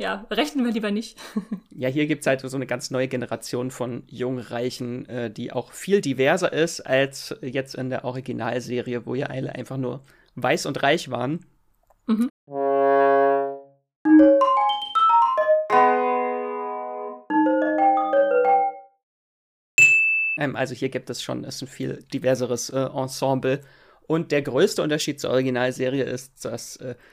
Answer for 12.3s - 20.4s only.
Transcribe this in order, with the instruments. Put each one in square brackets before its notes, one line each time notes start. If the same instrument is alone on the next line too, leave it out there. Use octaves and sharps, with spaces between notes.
[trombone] C#3
[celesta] D#4
C#5
C6
G#5
G7
G7
E6
A#5
C6
D#5
[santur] G#3 B3
[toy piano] D#4
C5
D#5
G5
D#6
C#5
B4
G5
[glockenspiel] E7